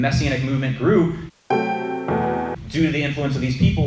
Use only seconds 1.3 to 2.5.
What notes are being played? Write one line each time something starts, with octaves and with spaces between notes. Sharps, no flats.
C3 F#3 A3 G5
E2 B2 A3